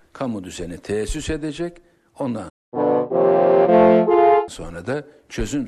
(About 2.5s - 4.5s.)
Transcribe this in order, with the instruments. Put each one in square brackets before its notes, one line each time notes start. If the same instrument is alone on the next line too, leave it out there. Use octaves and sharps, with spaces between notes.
[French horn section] F2 B2 D3
D#2 C3 F3 G4 C#5
F3 A3
F4 G#4 A4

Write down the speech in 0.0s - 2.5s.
Kamu düzeni tesis edecek. Ondan